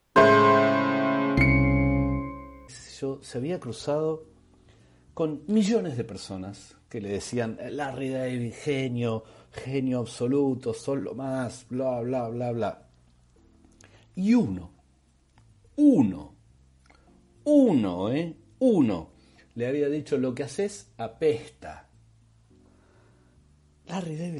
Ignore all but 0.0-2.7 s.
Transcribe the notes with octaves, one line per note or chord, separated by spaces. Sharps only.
A2 C#3 G#3 A3 C5
C2 C7 C#7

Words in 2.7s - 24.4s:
sé yo, se había cruzado con millones de personas que le decían, Larry David, genio, genio absoluto, solo más, bla, bla, bla, bla. Y uno, uno, uno, ¿eh? Uno le había dicho lo que haces apesta. Larry David